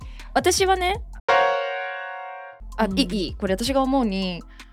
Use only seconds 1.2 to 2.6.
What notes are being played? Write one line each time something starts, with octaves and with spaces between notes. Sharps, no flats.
A#4 C5 C#5 F5 F#5 A#5